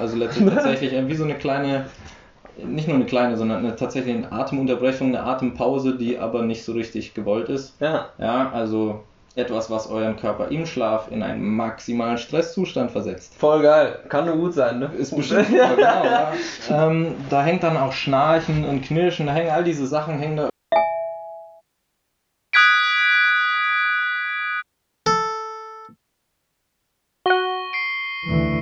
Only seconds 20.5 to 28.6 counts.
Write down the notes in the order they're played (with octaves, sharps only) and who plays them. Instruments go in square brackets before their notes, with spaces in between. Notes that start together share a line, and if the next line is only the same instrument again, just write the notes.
[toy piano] E5 G#5
[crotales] D#6 F#6 G#6 B6 D7
[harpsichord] A4
[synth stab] F#4 F#5 [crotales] C#6 A#6 G7
[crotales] C7 D7
[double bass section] D2 E3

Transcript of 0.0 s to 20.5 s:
Also letztlich tatsächlich äh, wie so eine kleine, nicht nur eine kleine, sondern eine, tatsächlich eine Atemunterbrechung, eine Atempause, die aber nicht so richtig gewollt ist. Ja. Ja, also etwas, was euren Körper im Schlaf in einen maximalen Stresszustand versetzt. Voll geil. Kann nur gut sein, ne? Ist bestimmt super, genau, ja. ähm, Da hängt dann auch Schnarchen und Knirschen, da hängen all diese Sachen hängen da